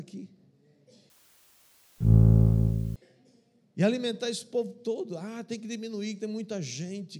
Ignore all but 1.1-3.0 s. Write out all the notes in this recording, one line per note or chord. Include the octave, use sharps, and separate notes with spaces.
A1